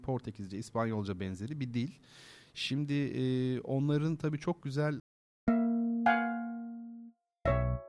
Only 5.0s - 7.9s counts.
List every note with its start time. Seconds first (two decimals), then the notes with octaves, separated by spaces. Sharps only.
5.48 A#3 E5
6.06 F5 F#5 G#5
7.45 D#1 B1 C#5 E5